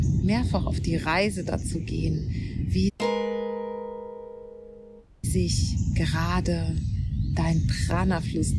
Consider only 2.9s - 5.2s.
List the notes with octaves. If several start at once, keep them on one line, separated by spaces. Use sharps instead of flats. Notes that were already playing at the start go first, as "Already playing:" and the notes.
G#3 A#4 B4